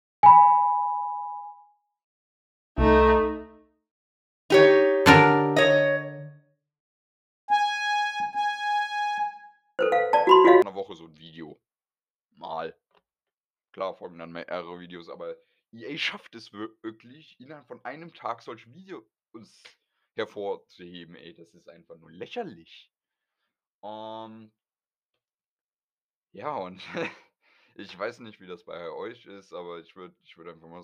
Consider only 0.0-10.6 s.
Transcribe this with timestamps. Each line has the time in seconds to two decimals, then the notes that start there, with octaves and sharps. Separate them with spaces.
0.23 G#5 B5
2.78 C2 A3 D#4
4.50 D#4 G4 C#5
5.06 D3 D4 A#4
5.56 C#5 D#5
7.51 G#5
8.35 G#5
9.79 A4 B4 C5
9.92 F5
10.13 D5 A5
10.27 F#4 B5 C6
10.44 F4 F#4 G#4 C#5 D#5 F5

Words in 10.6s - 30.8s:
'ner Woche so 'n Video. Mal. Klar folgen dann mehrere Videos, aber EA schafft es wirklich, innerhalb von einem Tag solche Videos hervorzuheben, ey. Das ist einfach nur lächerlich. Ähm ja, und ich weiß nicht, wie das bei euch ist, aber ich würde ich würde einfach mal